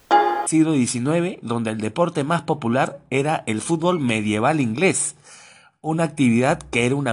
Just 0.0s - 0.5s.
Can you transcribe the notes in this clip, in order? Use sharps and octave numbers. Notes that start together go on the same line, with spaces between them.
F4 G#4